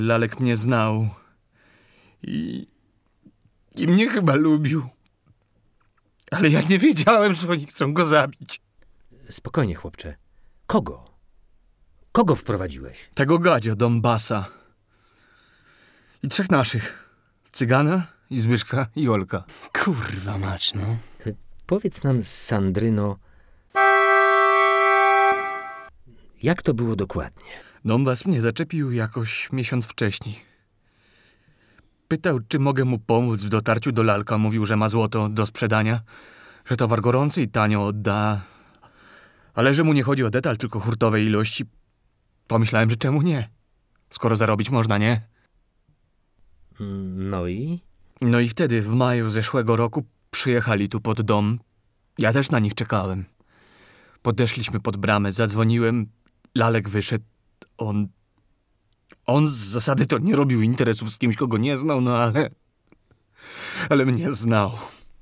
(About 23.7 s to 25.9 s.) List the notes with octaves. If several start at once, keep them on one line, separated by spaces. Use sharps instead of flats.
G4 E5 G5 C#6